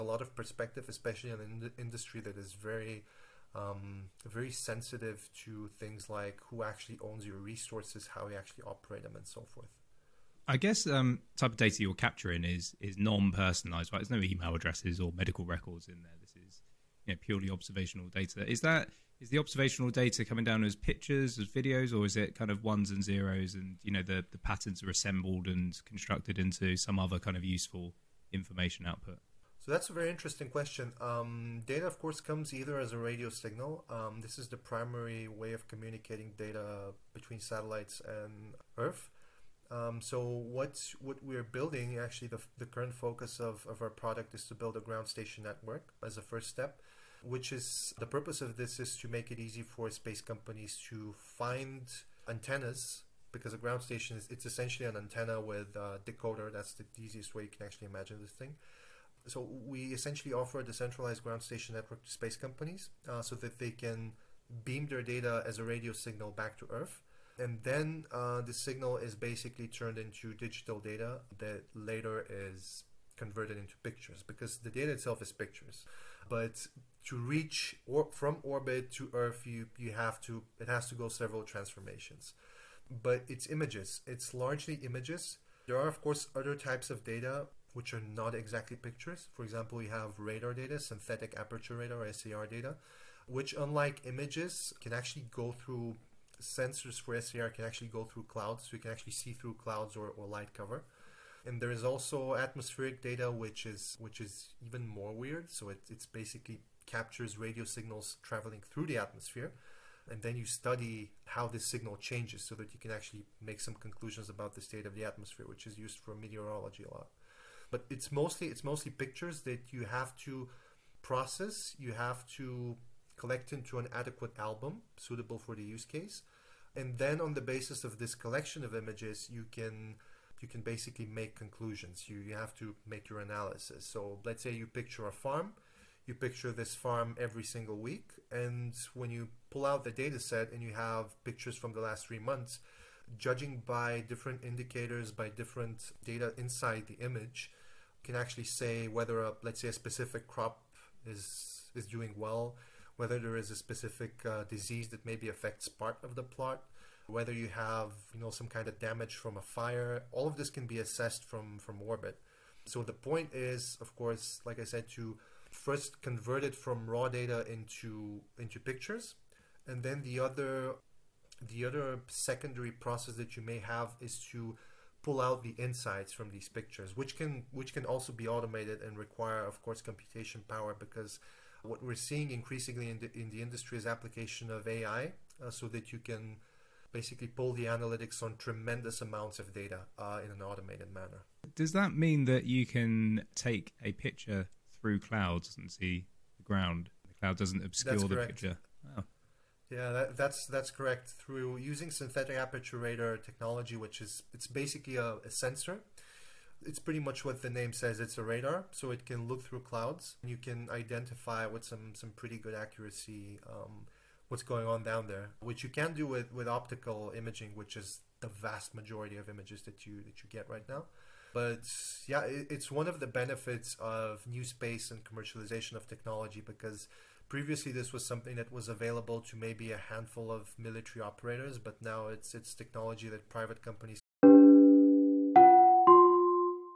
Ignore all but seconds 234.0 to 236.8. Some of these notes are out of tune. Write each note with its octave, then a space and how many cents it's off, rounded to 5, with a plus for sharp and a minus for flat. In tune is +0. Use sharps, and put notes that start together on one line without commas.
D4 -40 G4 +15 B4 +0
F4 +0 F#5 +0
F4 +25 C6 +0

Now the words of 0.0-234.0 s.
a lot of perspective, especially in an industry that is very, um, very sensitive to things like who actually owns your resources, how you actually operate them, and so forth. I guess um, type of data you're capturing is is non-personalized, right? There's no email addresses or medical records in there. This is you know, purely observational data. Is that is the observational data coming down as pictures, as videos, or is it kind of ones and zeros, and you know the the patterns are assembled and constructed into some other kind of useful information output? So that's a very interesting question. Um, data, of course, comes either as a radio signal. Um, this is the primary way of communicating data between satellites and Earth. Um, so what what we're building, actually, the, the current focus of, of our product is to build a ground station network as a first step, which is the purpose of this is to make it easy for space companies to find antennas because a ground station is it's essentially an antenna with a decoder. That's the easiest way you can actually imagine this thing so we essentially offer a decentralized ground station network to space companies uh, so that they can beam their data as a radio signal back to Earth. And then uh, the signal is basically turned into digital data that later is converted into pictures because the data itself is pictures. But to reach or from orbit to Earth, you, you have to, it has to go several transformations. But it's images, it's largely images. There are, of course, other types of data which are not exactly pictures. For example, you have radar data, synthetic aperture radar SAR data, which unlike images can actually go through sensors for SAR can actually go through clouds, so you can actually see through clouds or, or light cover. And there is also atmospheric data, which is which is even more weird. So it it's basically captures radio signals traveling through the atmosphere, and then you study how this signal changes, so that you can actually make some conclusions about the state of the atmosphere, which is used for meteorology a lot but it's mostly it's mostly pictures that you have to process you have to collect into an adequate album suitable for the use case and then on the basis of this collection of images you can you can basically make conclusions. You, you have to make your analysis. So let's say you picture a farm. You picture this farm every single week. And when you pull out the data set and you have pictures from the last three months judging by different indicators, by different data inside the image, can actually say whether a let's say a specific crop is is doing well, whether there is a specific uh, disease that maybe affects part of the plot, whether you have you know some kind of damage from a fire. All of this can be assessed from from orbit. So the point is, of course, like I said, to first convert it from raw data into into pictures, and then the other the other secondary process that you may have is to pull out the insights from these pictures, which can which can also be automated and require, of course, computation power because what we're seeing increasingly in the in the industry is application of AI, uh, so that you can basically pull the analytics on tremendous amounts of data uh, in an automated manner. Does that mean that you can take a picture through clouds and see the ground? The cloud doesn't obscure the picture. Oh. Yeah, that, that's that's correct. Through using synthetic aperture radar technology, which is it's basically a, a, sensor. It's pretty much what the name says. It's a radar, so it can look through clouds. You can identify with some some pretty good accuracy um, what's going on down there, which you can do with with optical imaging, which is the vast majority of images that you that you get right now. But yeah, it, it's one of the benefits of new space and commercialization of technology because Previously, this was something that was available to maybe a handful of military operators, but now it's it's technology that private companies